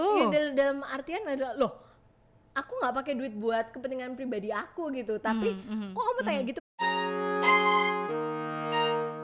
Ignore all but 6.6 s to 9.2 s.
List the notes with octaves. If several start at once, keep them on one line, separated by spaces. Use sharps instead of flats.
F#3 C#4 G#4 A#5
C6
D#3 A#3 D#4
A#5